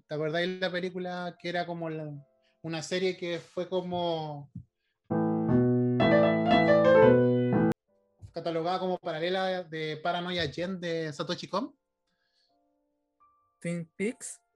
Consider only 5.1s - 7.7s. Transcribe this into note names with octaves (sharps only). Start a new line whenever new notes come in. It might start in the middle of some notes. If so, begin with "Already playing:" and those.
Already playing: A2 E3
B2
A2 E3 E5
D5
E5
F5
A2 E3 E5
D5
C5
A4
B2 B4
A2 E3